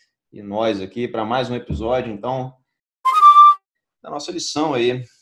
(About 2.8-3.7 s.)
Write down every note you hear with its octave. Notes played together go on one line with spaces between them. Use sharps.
C6
D#6
D6